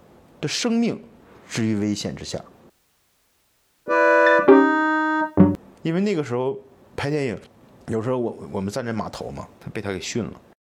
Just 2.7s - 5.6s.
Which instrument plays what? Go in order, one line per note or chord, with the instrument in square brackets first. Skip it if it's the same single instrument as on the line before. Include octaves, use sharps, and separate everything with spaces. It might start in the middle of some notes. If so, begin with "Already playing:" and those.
[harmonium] E4 B4 D5
[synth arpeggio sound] A6
[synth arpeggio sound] C#4 G4 [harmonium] D#4
[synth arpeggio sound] G2 F#3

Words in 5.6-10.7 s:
因为那个时候拍电影，有时候我我们站在码头嘛，他被他给训了，